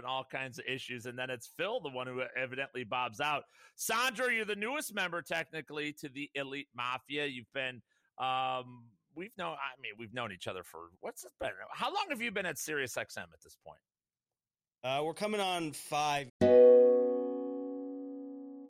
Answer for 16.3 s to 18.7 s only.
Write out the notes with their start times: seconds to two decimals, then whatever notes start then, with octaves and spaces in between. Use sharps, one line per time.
16.41 B3 C#4 F#4 B4 D#5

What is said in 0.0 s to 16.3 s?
all kinds of issues, and then it's Phil, the one who evidently bobs out. Sandro, you're the newest member technically to the Elite Mafia. You've been um we've known I mean, we've known each other for what's it been? How long have you been at SiriusXM at this point? Uh we're coming on five